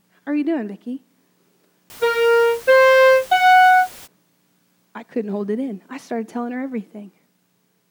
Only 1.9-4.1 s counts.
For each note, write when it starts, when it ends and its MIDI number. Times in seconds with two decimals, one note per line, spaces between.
2.03 2.53 70
2.68 3.17 72
3.32 3.81 78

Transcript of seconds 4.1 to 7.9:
I couldn't hold it in. I started telling her everything.